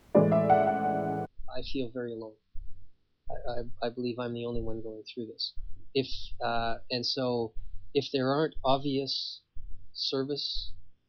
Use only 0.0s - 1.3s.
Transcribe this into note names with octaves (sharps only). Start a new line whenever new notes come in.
A2 E3 G#3 D5
E5
F#5
F#5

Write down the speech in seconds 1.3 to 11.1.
I feel very alone. I, I, I believe I'm the only one going through this. If uh, and so, if there aren't obvious service